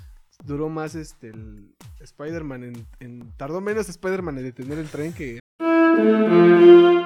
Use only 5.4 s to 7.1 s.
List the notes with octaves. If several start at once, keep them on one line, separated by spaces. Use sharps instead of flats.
E4
A3
F3
F4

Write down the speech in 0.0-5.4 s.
duró más este el Spider-Man en, en- tardó menos Spider-Man en detener el tren que